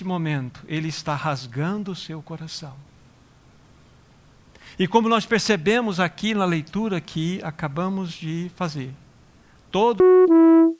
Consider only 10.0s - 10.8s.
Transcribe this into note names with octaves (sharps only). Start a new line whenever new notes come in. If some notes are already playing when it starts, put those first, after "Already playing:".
Already playing: F#4
E4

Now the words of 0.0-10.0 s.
momento ele está rasgando o seu coração. E como nós percebemos aqui na leitura que acabamos de fazer, todo